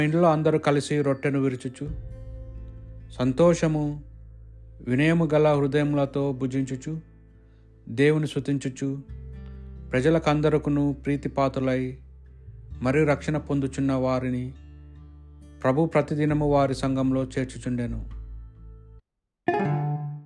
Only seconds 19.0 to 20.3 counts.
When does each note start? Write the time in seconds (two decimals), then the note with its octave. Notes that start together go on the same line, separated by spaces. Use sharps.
19.48 F4
19.54 G#4
19.59 G3
19.65 D3